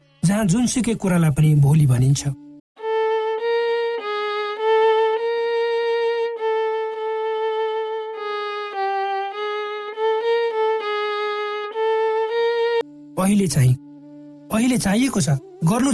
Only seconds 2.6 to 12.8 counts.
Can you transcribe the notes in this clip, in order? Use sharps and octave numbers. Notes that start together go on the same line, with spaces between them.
A4
A#4
G#4
A4
A#4
A4
A4
G#4
G4
G#4
A4
A#4
A4
G#4
A4
A#4